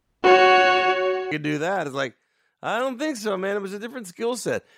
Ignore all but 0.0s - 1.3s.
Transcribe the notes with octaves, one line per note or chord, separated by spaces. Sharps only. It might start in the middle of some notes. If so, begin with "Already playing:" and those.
F#4 C#5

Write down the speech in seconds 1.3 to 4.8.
could do that. It's like I don't think so, man. It was a different skill set.